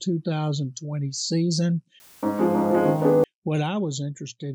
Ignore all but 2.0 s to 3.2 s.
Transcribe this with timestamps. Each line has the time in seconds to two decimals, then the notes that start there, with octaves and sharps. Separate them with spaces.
2.23 G#2
2.39 F3 G#3
2.55 G#2
2.70 F3 G#3
2.85 D#3
3.02 B3 D4 G#4